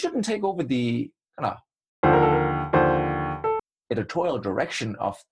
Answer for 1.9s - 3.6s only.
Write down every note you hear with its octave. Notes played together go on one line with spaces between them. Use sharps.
D#2 D3 F3 C5
A#4
A4
A#4
D#2 D3 F3 C5
A4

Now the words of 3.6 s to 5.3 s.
editorial direction of